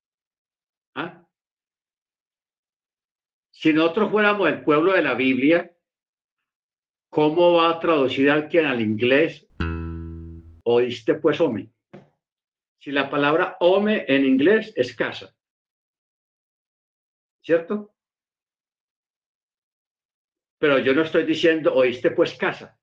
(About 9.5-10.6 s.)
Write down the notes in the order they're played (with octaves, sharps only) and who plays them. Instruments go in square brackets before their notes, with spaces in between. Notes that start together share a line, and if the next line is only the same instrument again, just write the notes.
[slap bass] E2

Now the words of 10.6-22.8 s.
Oíste pues hombre. Si la palabra home en inglés es casa. ¿Cierto? Pero yo no estoy diciendo, oíste pues casa.